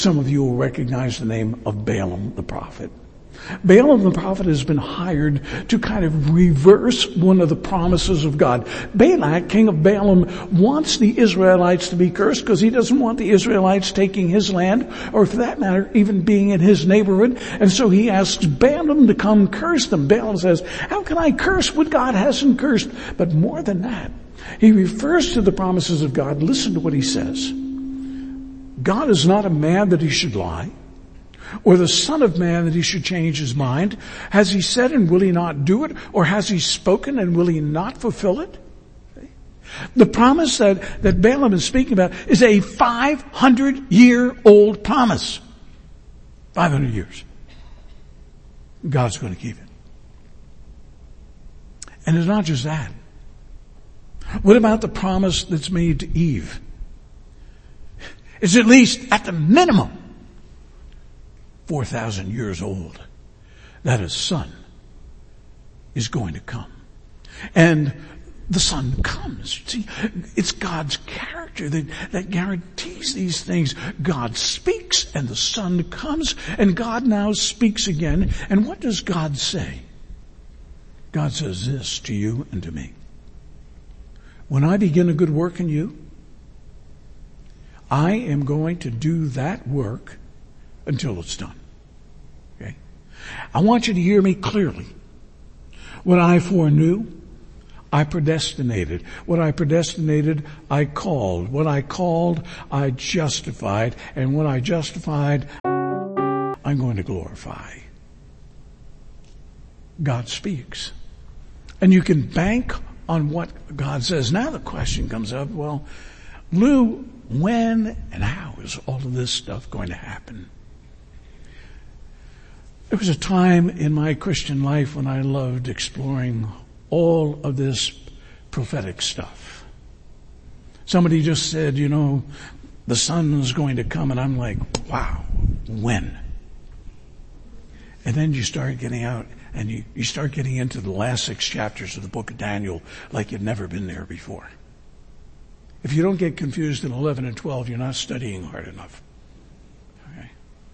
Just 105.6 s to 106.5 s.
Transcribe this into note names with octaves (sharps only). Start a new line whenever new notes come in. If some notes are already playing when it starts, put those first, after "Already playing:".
C#3 F#4
G3
C#3 G4